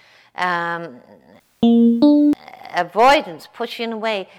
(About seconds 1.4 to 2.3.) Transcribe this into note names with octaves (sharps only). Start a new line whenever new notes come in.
A#3
D4